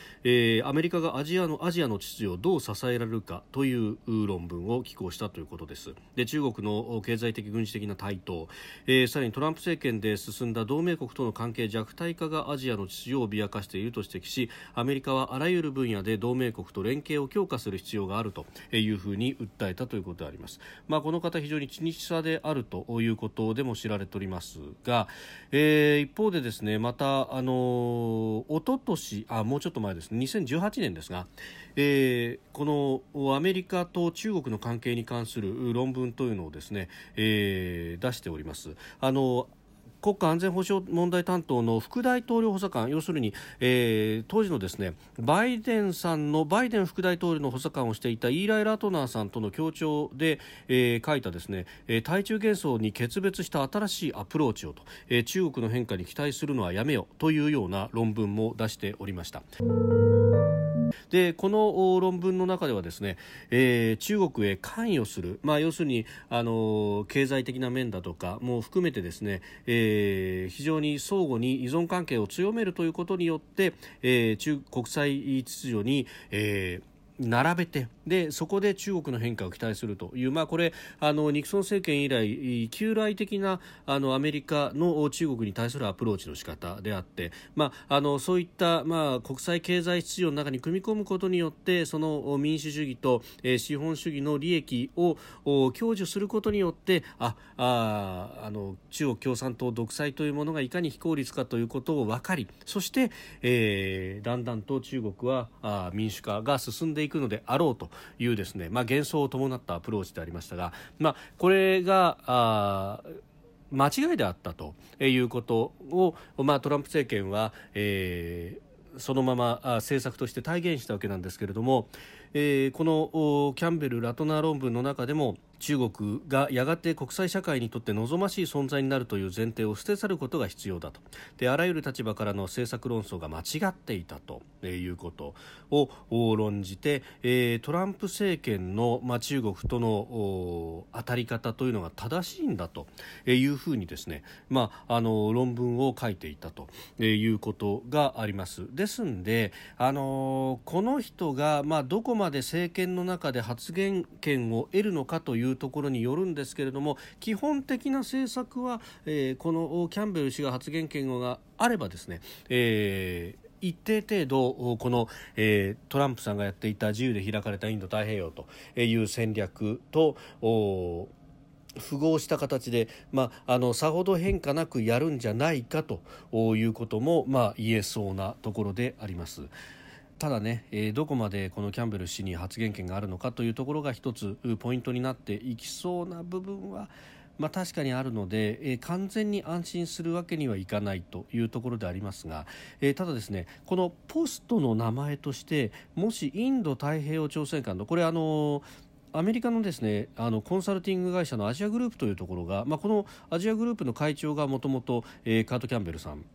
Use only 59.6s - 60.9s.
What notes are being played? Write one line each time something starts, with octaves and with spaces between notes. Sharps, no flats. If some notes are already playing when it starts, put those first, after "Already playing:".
Already playing: G#2 F3 A#3 A#4 B4
A4
G#2 A#4
B4
D#3 D5
A#3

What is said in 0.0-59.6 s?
えー、アメリカがアジアのアジアの秩序をどう支えられるかという論文を寄稿したということです。で中国の経済的軍事的な台頭、えー、さらにトランプ政権で進んだ同盟国との関係弱体化がアジアの秩序を脅かしていると指摘しアメリカはあらゆる分野で同盟国と連携を強化する必要があるというふうに訴えたということであります、まあ、この方非常に知日さであるということでも知られておりますが、えー、一方でですねまたあのおととしあもうちょっと前です2018年ですが、えー、このアメリカと中国の関係に関する論文というのをですね、えー、出しております。あの国家安全保障問題担当の副大統領補佐官要するに、えー、当時のですねバイデンさんのバイデン副大統領の補佐官をしていたイーライ・ラトナーさんとの協調で、えー、書いたですね、え、対中幻想に決別した新しいアプローチをと、えー、中国の変化に期待するのはやめよというような論文も出しておりました。